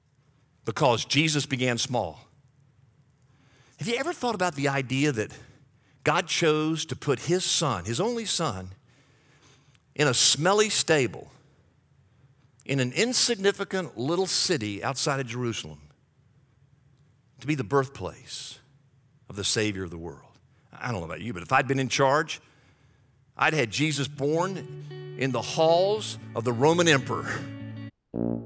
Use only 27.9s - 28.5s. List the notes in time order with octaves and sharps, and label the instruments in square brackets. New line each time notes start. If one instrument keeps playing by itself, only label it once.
[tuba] A#1